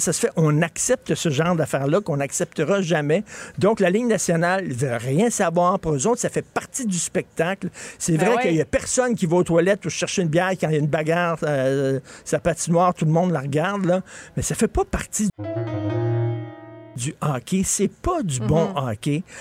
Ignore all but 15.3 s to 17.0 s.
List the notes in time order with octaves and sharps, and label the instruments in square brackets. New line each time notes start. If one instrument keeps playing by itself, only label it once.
[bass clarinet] G#2
[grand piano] E4
[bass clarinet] A#2
[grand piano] D#4
[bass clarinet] G#2
G#2
[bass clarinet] A#2 [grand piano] D#4